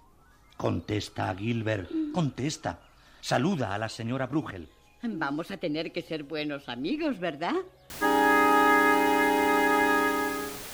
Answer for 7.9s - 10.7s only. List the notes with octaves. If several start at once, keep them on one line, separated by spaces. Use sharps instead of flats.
G3 C#4 D#4 G#4